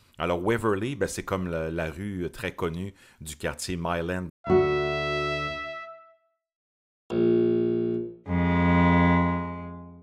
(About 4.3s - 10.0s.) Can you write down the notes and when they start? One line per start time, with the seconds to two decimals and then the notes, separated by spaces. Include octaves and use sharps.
4.47 D2 F#4 E5
7.10 A#1
8.28 F2 G#3